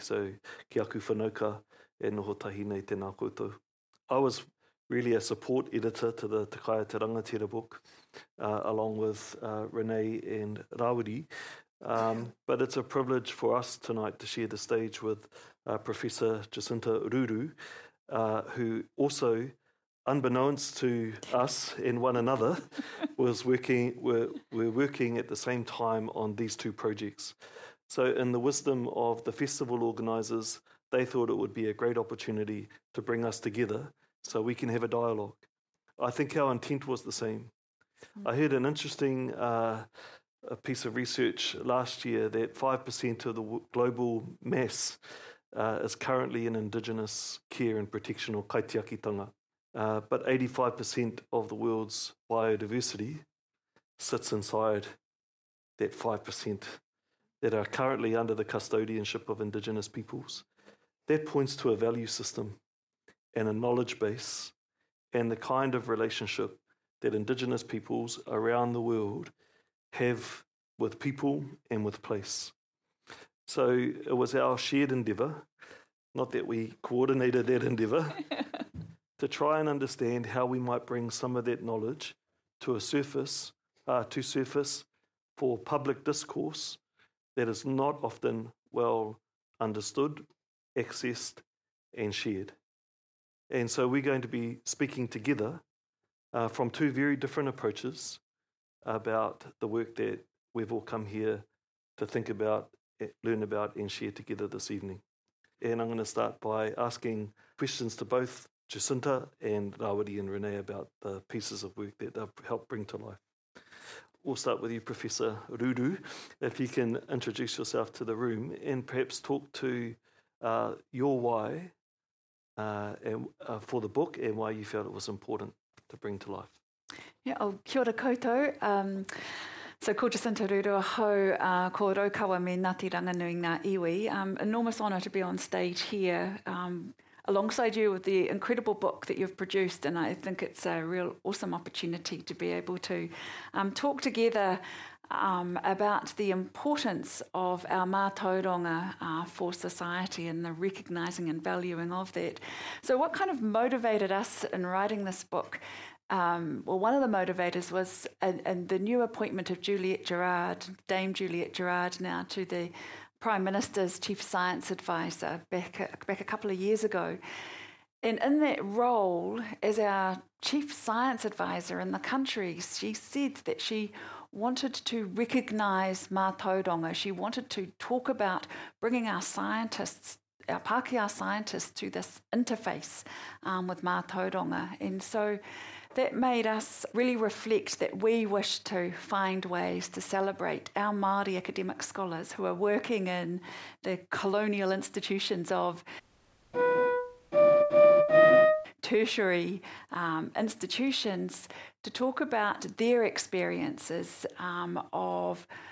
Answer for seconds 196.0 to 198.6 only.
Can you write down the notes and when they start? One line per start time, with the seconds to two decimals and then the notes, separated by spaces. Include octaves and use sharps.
196.56 B4
197.33 D5
197.73 D5
198.11 D#5